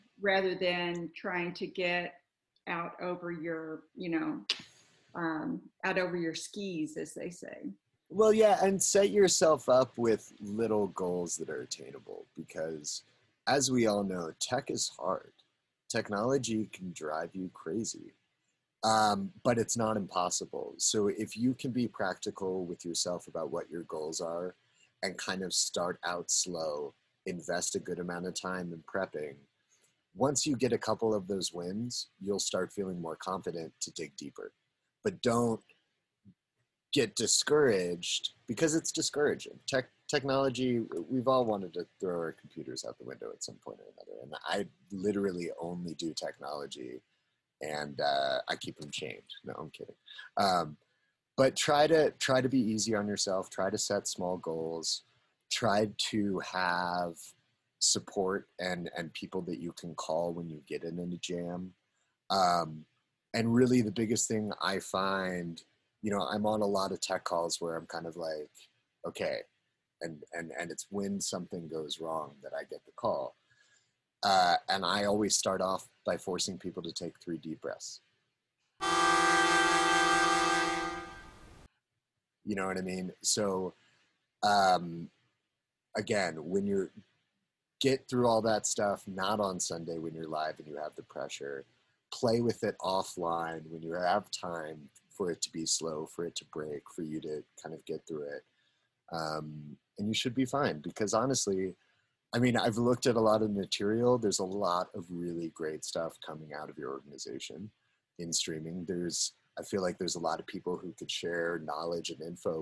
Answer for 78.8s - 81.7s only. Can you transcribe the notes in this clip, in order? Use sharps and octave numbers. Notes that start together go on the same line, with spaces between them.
E3 F3 G4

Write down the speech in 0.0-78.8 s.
rather than trying to get out over your you know um, out over your skis as they say. Well yeah and set yourself up with little goals that are attainable because as we all know tech is hard. Technology can drive you crazy um, but it's not impossible. So if you can be practical with yourself about what your goals are and kind of start out slow, invest a good amount of time in prepping, once you get a couple of those wins, you'll start feeling more confident to dig deeper. But don't get discouraged because it's discouraging. Tech, technology, we've all wanted to throw our computers out the window at some point or another. And I literally only do technology and uh, I keep them chained. No, I'm kidding. Um, but try to try to be easy on yourself. Try to set small goals. Try to have support and and people that you can call when you get in a jam. Um, and really, the biggest thing I find, you know, I'm on a lot of tech calls where I'm kind of like, okay, and and and it's when something goes wrong that I get the call uh, and I always start off by forcing people to take three deep breaths.